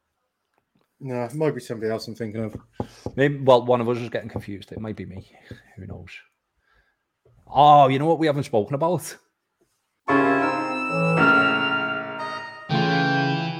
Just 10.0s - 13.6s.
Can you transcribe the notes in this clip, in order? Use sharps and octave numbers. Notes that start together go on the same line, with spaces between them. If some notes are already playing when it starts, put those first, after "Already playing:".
D#2 C#3 C4 E4 F4 A5 C#6
C4 D#4 E6
A2 E3
A#1 A2 C#3 F6
D#5 A#5
C#3 E3 A3 F4 G5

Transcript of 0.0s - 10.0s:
No, it might be somebody else I'm thinking of. Maybe. Well, one of us is getting confused. It might be me. Who knows? Oh, you know what we haven't spoken about?